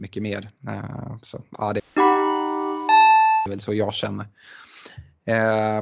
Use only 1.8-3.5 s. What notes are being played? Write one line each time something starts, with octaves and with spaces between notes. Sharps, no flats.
D#4 G4 F#5 B5
A5